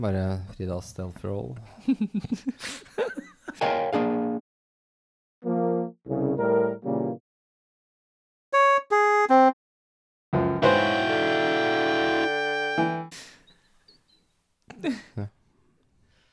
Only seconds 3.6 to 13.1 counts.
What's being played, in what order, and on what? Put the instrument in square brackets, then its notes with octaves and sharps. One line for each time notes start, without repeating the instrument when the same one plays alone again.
[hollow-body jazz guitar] A#4 C#5 D#5 F5 G5 G#5
A#3 D4 G#4 F5
[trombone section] F3 A#3
C2 C#3
A2 G3 A#4
A#2 C#3 E3 G3 A#3
[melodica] C#5
G#4
C4
[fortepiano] C#2 F#2 F3
[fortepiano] G#2 B4 C5 [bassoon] F#3 [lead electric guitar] E4 F#4 [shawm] G5
[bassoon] D3
[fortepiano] E3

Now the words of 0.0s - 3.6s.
Bare Frida stealth roll.